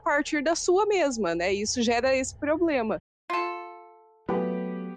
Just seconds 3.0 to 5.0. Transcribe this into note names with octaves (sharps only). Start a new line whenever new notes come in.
F4 A4
F#3 A3 B3 G4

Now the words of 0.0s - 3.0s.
partir da sua mesma, né? Isso gera esse problema.